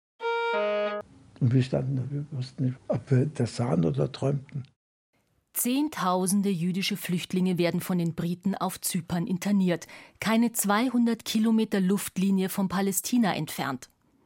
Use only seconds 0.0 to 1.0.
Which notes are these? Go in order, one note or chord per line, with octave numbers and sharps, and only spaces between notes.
A#4
G#3